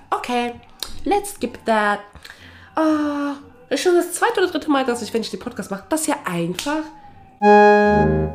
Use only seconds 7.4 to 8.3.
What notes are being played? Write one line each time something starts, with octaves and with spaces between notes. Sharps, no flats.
G#3 G#5
D#2